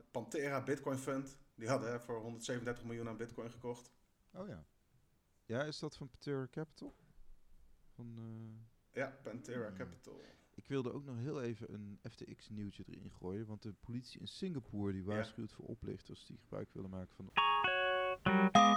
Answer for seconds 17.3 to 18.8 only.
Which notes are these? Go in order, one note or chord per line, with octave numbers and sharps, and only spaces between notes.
G#4 A#5 C#6
F#4 C#5
F#3 G3 A#4
G#3 B3 F5 D6 D#6